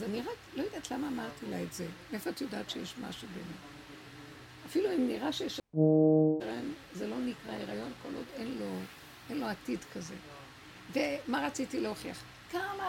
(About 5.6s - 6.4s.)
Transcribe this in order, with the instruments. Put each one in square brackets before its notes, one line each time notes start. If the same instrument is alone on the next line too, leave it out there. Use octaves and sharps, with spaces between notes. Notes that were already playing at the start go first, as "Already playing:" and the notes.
[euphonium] D#3